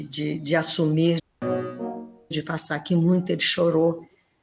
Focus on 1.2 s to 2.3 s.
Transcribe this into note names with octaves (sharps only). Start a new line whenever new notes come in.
G#2 B2 F#3 B3 F#4 C#5
F#3 A#3 D#4